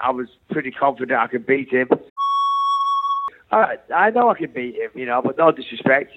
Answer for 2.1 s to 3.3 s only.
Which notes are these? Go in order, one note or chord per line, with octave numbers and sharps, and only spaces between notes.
C#6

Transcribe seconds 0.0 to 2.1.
I was pretty confident I could beat him.